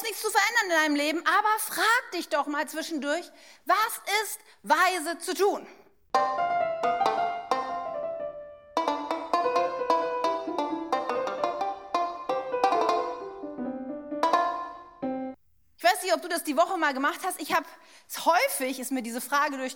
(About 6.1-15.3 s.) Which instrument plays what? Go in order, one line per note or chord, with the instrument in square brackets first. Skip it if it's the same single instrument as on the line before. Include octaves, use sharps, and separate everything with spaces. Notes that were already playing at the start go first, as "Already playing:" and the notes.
[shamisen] C4 [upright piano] D5
[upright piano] F5
F5
E5
[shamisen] B3 [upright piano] F5
[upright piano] G5
[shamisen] A3
[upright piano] F5
[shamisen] C4 [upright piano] G5
[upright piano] F5
E5
D5
E5
D5
[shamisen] E4
D4
E4
F4
[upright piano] B4
[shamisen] F4 [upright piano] C5
[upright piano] B4
[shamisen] E4
[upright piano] B4
[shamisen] E4 [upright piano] G4
[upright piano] F4
[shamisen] D4
[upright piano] E4
[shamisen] C4 [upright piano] D5
[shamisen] B3
[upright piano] C5
[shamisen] G3
[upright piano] D5
[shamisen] F4
G4
F4
[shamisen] G4 [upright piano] C5
[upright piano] B4
[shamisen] G4
[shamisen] F4 [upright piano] A4
[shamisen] E4
F4
[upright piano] B4
G4
D4
B3
C4
D4
D4
[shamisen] E4
F4
[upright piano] C4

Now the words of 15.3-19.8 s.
Ich weiß nicht, ob du das die Woche mal gemacht hast. Ich habe häufig, ist mir diese Frage durch